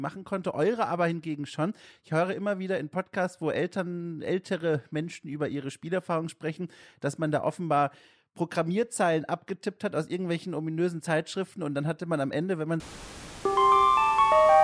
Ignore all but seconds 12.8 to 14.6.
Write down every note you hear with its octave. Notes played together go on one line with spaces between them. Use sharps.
G4
C6
D6
A5
C#6
D#5
G5